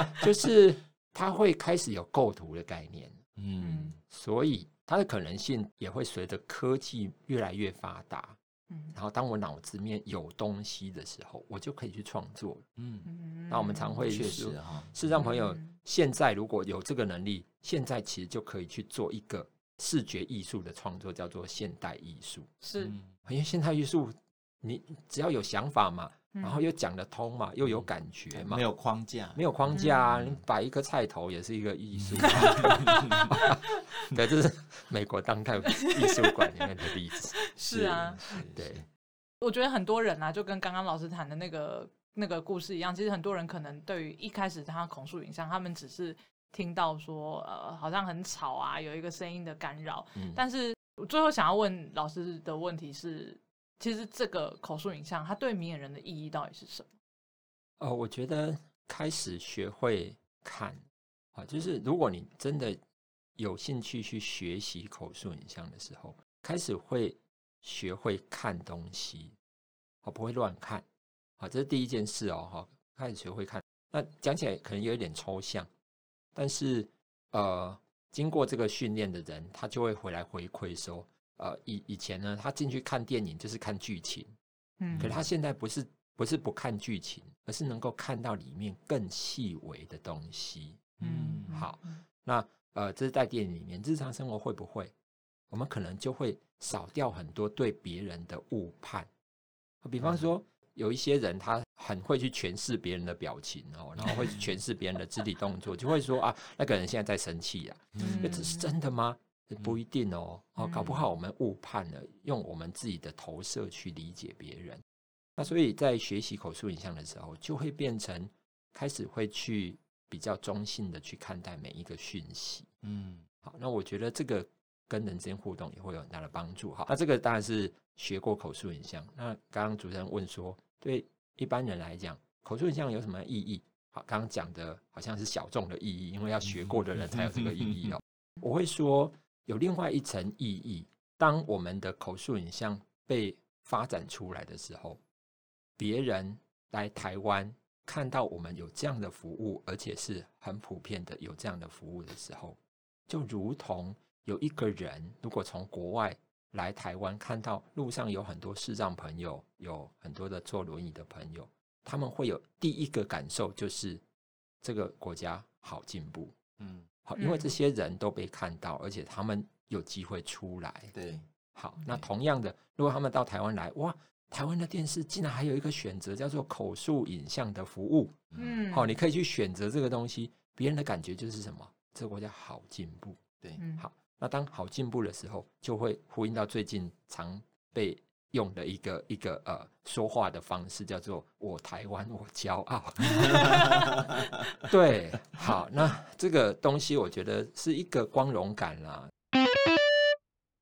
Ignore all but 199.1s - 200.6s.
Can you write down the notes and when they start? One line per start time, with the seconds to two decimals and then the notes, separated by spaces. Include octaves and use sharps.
199.35 C4
199.45 B4
199.56 C#5
199.66 E4
199.77 D5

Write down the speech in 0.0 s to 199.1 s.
就是他会开始有构图的概念，嗯，所以。它的可能性也会随着科技越来越发达，嗯，然后当我脑子里面有东西的时候，我就可以去创作，嗯，那我们常会确实哈，视障朋友现在如果有这个能力，现在其实就可以去做一个视觉艺术的创作，叫做现代艺术，是，因为现代艺术你只要有想法嘛，然后又讲得通嘛，又有感觉嘛，没有框架，没有框架啊！你摆一个菜头也是一个艺术，对，这是美国当代艺术馆里面的例子。是啊，对，我觉得很多人啊，就跟刚刚老师谈的那个那个故事一样，其实很多人可能对于一开始他口述影像，他们只是听到说，呃，好像很吵啊，有一个声音的干扰，嗯，但是。我最后想要问老师的问题是：其实这个口述影像，它对明眼人的意义到底是什么？哦，我觉得开始学会看啊，就是如果你真的有兴趣去学习口述影像的时候，开始会学会看东西，我不会乱看啊，这是第一件事哦。哈，开始学会看，那讲起来可能有一点抽象，但是呃。经过这个训练的人，他就会回来回馈说：“呃，以以前呢，他进去看电影就是看剧情，嗯，可他现在不是不是不看剧情，而是能够看到里面更细微的东西。嗯，好，那呃，这是在电影里面，日常生活会不会？我们可能就会少掉很多对别人的误判，比方说。嗯”有一些人，他很会去诠释别人的表情哦，然后会诠释别人的肢体动作， 就会说啊，那个人现在在生气呀，这只是真的吗？不一定哦，哦，搞不好我们误判了，用我们自己的投射去理解别人。那所以在学习口述影像的时候，就会变成开始会去比较中性的去看待每一个讯息。嗯，好，那我觉得这个跟人之间互动也会有很大的帮助。好，那这个当然是学过口述影像。那刚刚主持人问说。对一般人来讲，口述影像有什么意义？好，刚刚讲的好像是小众的意义，因为要学过的人才有这个意义哦。我会说有另外一层意义。当我们的口述影像被发展出来的时候，别人来台湾看到我们有这样的服务，而且是很普遍的有这样的服务的时候，就如同有一个人如果从国外。来台湾看到路上有很多视障朋友，有很多的坐轮椅的朋友，他们会有第一个感受就是这个国家好进步，嗯，好，因为这些人都被看到，而且他们有机会出来，对，好，那同样的，如果他们到台湾来，哇，台湾的电视竟然还有一个选择叫做口述影像的服务，嗯，好，你可以去选择这个东西，别人的感觉就是什么？这个国家好进步，对，好。那当好进步的时候，就会呼应到最近常被用的一个一个呃说话的方式，叫做“我台湾我骄傲”。对，好，那这个东西我觉得是一个光荣感啦。